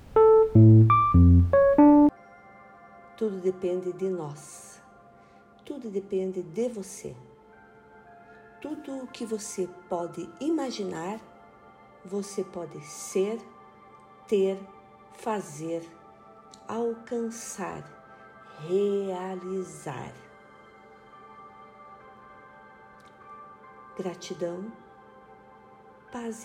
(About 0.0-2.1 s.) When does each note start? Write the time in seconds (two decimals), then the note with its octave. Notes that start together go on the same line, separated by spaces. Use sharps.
0.16 A4
0.55 A2
0.90 D6
1.14 F2
1.53 C#5
1.78 D4